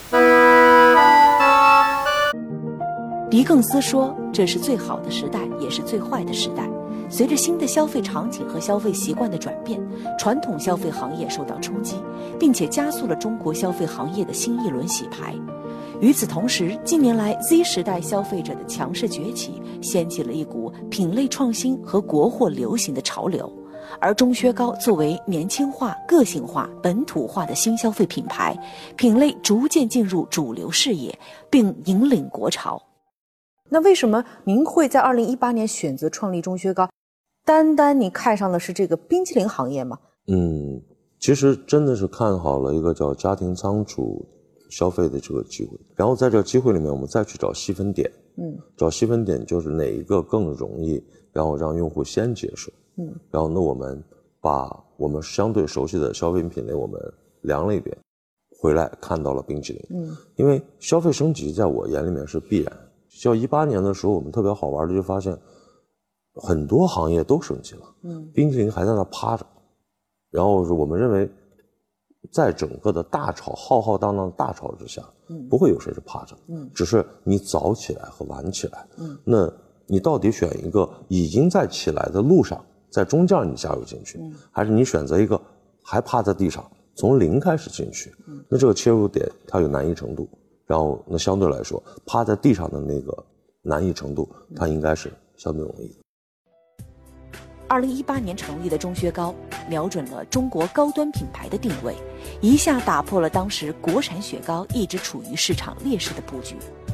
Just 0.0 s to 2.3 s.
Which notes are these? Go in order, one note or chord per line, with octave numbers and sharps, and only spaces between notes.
B3 E4 B4
D4 B5
C#4 A5 E6
D5 F#6